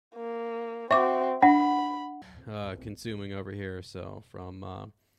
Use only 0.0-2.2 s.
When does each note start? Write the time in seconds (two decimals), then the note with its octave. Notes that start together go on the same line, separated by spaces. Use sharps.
0.15 A#3
0.91 C4 F#4 E5 C#6 D6
1.42 D4 F#5 B5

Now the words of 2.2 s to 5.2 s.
uh, consuming over here. So from uh,